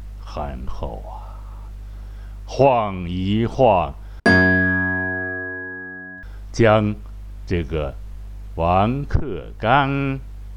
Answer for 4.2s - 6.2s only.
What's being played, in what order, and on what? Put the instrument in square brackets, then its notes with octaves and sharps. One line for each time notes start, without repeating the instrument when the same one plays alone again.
[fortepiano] F#2 [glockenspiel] G#6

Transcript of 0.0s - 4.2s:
憨厚啊，晃一晃，